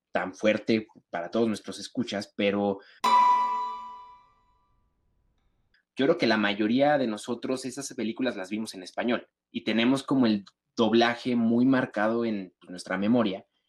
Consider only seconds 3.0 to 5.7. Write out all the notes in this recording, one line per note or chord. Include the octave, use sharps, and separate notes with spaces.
B5 D6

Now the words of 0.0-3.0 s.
tan fuerte para todos nuestros escuchas, pero